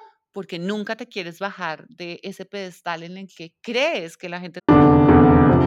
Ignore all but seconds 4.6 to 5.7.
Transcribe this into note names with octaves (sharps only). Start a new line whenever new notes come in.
F1 E2 D3 D4
F1 E2 D3
C3 F3